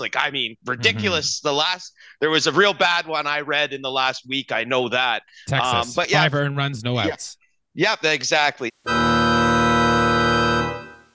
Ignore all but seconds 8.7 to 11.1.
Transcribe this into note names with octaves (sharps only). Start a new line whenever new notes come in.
D#2 A#2 B4 D#6 E6 G6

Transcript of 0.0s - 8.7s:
Like, I mean, ridiculous. Mm-hmm. The last there was a real bad one I read in the last week. I know that. Texas, um, but yeah, five earned runs, no outs. Yeah, yeah, exactly.